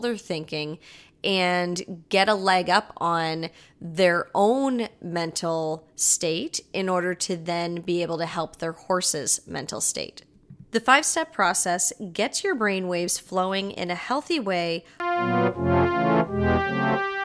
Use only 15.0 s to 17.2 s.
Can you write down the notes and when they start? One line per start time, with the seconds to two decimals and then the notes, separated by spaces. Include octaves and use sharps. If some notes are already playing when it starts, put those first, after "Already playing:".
Already playing: F4
15.18 A#2 F#3 B3
15.54 F2 C3 F3 A3 C#4 F4
15.91 C#3 E3 A3 C#4
16.28 E2 B2 G#3 G4
16.64 C#3 F#3 A3 C4